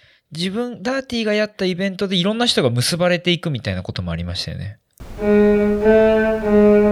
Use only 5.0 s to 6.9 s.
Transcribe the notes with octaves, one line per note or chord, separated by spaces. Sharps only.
G#3
A3
G#3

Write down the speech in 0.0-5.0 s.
自分、ダーティがやったイベントでいろんな人が結ばれていくみたいなこともありましたよね。